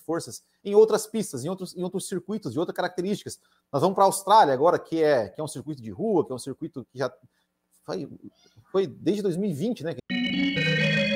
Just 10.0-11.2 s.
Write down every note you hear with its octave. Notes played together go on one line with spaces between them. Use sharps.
F#3 B3
F#3 C#4
D#3 B4
G#3 C#5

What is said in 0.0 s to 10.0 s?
forças em outras pistas, em outros, em outros circuitos, de outras características. Nós vamos para a Austrália agora, que é, que é um circuito de rua, que é um circuito que já foi, foi desde 2020, né?